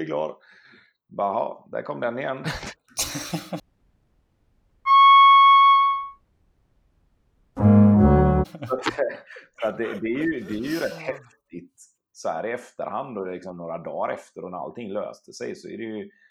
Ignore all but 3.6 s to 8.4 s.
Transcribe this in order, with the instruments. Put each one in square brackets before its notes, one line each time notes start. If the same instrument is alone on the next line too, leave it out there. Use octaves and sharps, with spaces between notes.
[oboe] C#6
[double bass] G#2 A#3
D2 F#3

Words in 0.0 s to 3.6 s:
är klar. Bara, där kom den igen.